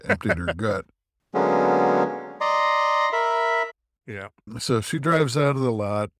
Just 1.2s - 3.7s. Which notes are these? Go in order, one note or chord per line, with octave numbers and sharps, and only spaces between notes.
D3 F#3 G#3 A#3 B3 C#4
D5 D#5 A#5 C6
A#4 E5 B5